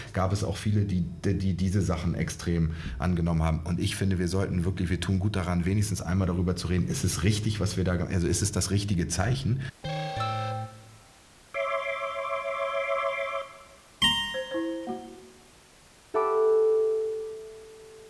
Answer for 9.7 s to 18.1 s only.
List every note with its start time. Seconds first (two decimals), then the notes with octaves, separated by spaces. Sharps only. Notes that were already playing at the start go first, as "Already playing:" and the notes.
9.85 D#3 C5 C#5 G5
10.16 A2 D5 E6
11.54 C#5 E5 C6 D6
14.02 A#5 C6
14.34 C5
14.51 E4 C5
14.87 A#3 F#4
16.14 G4 A4 E5 F#5 B5 D6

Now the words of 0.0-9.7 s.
Gab gab es auch viele, die, die diese Sachen extrem angenommen haben. Und ich finde, wir sollten wirklich, wir tun gut daran, wenigstens einmal darüber zu reden, ist es richtig, was wir da, also ist es das richtige Zeichen?